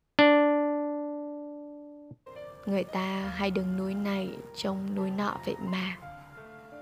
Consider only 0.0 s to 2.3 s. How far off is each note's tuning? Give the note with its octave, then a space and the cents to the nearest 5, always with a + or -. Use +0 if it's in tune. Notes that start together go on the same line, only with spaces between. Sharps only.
D4 -5